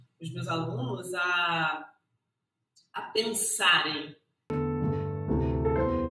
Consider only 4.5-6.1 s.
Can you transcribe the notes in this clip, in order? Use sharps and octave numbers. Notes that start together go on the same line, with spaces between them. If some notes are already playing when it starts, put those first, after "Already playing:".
Already playing: E2 D3 A3 A4
G2 D3 A3
D2 C3 E3 A3
A4
E2 E3 G3 C5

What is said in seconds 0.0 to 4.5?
os meus alunos a, a pensarem,